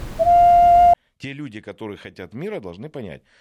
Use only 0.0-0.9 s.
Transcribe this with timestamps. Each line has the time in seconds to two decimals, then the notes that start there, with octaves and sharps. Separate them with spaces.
0.19 E5
0.25 F5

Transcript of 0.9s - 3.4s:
те люди, которые хотят мира, должны понять,